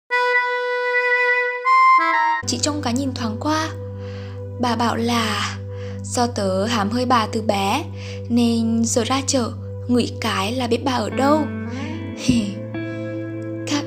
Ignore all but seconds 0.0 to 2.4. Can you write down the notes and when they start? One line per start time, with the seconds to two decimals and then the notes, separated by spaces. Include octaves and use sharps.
0.12 B4
0.34 B4
1.66 C6
1.99 E4
2.13 A#5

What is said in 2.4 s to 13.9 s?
chỉ trong cái nhìn thoáng qua. Bà bảo là Do tớ hám hơi bà từ bé Nên giờ ra chợ Ngụy cái là biết bà ở đâu. Khác